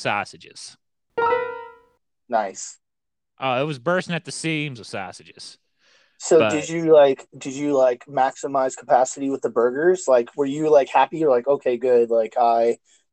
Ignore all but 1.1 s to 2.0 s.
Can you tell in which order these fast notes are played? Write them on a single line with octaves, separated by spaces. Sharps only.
A#4 A#5 E6 B4